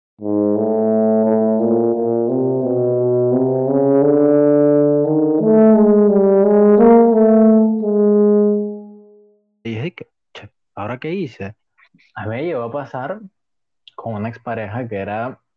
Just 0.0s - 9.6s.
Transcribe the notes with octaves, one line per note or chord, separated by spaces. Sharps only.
G#2
A2
A2
A#2
A#2
C3
B2
C3
C#3
D3
D#3
A3
G#3
G3
G#3
A#3
A3
G#3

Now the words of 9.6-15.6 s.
Y che, ¿ahora qué hice? A mí me llegó a pasar con una expareja que era